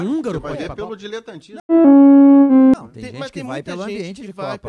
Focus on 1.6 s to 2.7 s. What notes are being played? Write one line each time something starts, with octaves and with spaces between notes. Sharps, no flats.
E4
C#4
C4